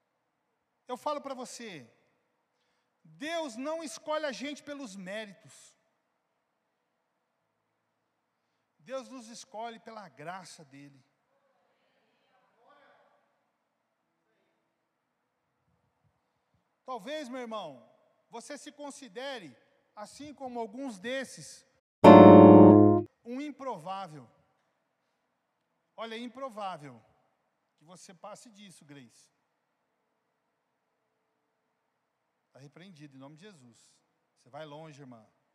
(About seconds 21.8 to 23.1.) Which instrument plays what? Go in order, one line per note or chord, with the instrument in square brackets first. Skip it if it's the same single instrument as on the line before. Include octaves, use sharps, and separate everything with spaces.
[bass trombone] G#2 [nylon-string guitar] F#3 A3 D4 [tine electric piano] D#4 F4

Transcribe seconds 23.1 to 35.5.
um improvável. Olha, é improvável que você passe disso, Grace. Está repreendido em nome de Jesus. Você vai longe, irmã.